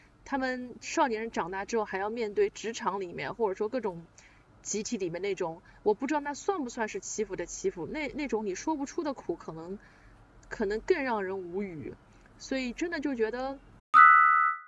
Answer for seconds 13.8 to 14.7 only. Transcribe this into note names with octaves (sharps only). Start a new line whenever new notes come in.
D#6 E6 F#6 B6